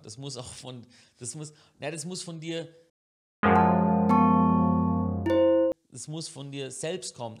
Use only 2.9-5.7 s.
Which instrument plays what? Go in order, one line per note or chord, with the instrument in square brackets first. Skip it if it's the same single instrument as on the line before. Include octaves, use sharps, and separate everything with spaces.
[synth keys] F#2 F3 G#3
[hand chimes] A5
B3 A5 C#6
E4 C5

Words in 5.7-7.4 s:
das muss von dir selbst kommen.